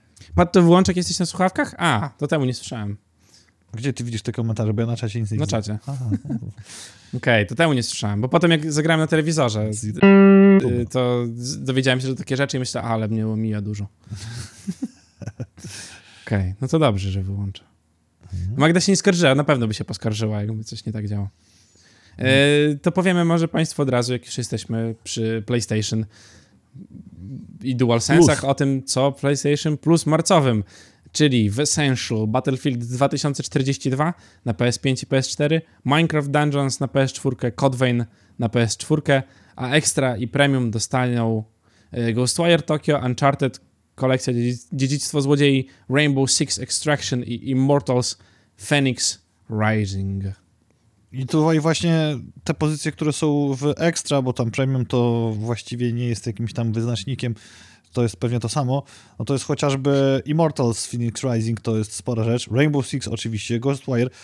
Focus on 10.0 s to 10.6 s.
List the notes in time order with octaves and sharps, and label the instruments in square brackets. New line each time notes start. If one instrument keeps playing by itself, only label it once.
[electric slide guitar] G3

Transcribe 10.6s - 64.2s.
to dowiedziałem się, że takie rzeczy i myślę, ale mnie omija dużo. Okej, no to dobrze, że wyłączę. Mhm. Magda się nie skarżyła, na pewno by się poskarżyła, jakby coś nie tak działo. E, to powiemy może Państwu od razu, jak już jesteśmy przy PlayStation i DualSense'ach, o tym, co PlayStation Plus marcowym, czyli w Essential, Battlefield 2042 na PS5 i PS4, Minecraft Dungeons na PS4, Code Vein na PS4, a Extra i Premium dostaną e, Ghostwire Tokyo, Uncharted, kolekcja dziedzi- Dziedzictwo Złodziei, Rainbow Six Extraction i Immortals Phoenix Rising. I tutaj właśnie te pozycje, które są w Extra, bo tam Premium to właściwie nie jest jakimś tam wyznacznikiem, to jest pewnie to samo, no to jest chociażby Immortals Phoenix Rising, to jest spora rzecz, Rainbow Six oczywiście, Ghostwire,